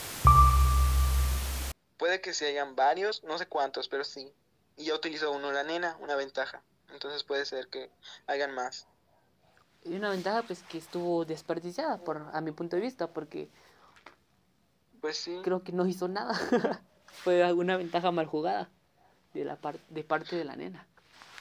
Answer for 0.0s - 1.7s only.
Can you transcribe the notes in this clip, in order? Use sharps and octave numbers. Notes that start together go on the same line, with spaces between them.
C2 D6